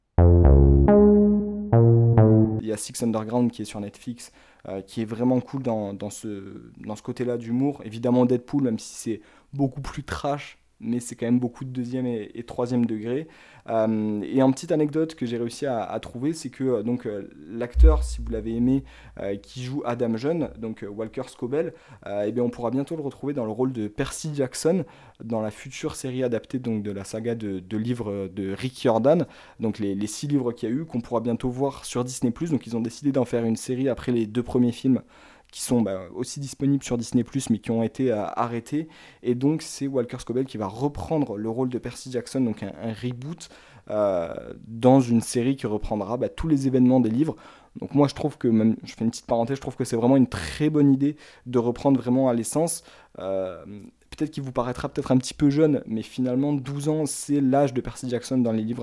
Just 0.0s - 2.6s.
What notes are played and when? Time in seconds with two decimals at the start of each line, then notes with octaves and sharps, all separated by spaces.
0.18 F2
0.44 C#2
0.88 G#3
1.73 A#2
2.17 A2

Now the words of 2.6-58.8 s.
Il y a Six Underground qui est sur Netflix, qui est vraiment cool dans, dans ce, dans ce côté-là d'humour. Évidemment, Deadpool, même si c'est beaucoup plus trash, mais c'est quand même beaucoup de deuxième et, troisième degré. Euh, et une petite anecdote que j'ai réussi à, trouver, c'est que euh, donc euh, l'acteur, si vous l'avez aimé, qui joue Adam Jeune, donc Walker Scobell, eh bien on pourra bientôt le retrouver dans le rôle de Percy Jackson dans la future série adaptée donc de la saga de, livres de Rick Jordan, donc les, les six livres qu'il y a eu, qu'on pourra bientôt voir sur Disney+. Donc ils ont décidé d'en faire une série après les deux premiers films qui sont bah, aussi disponibles sur Disney⁇ mais qui ont été euh, arrêtés. Et donc c'est Walker Scobell qui va reprendre le rôle de Percy Jackson, donc un, reboot, euh, dans une série qui reprendra bah, tous les événements des livres. Donc moi je trouve que, même, je fais une petite parenthèse, je trouve que c'est vraiment une très bonne idée de reprendre vraiment à l'essence. Euh, peut-être qu'il vous paraîtra peut-être un petit peu jeune, mais finalement 12 ans c'est l'âge de Percy Jackson dans les livres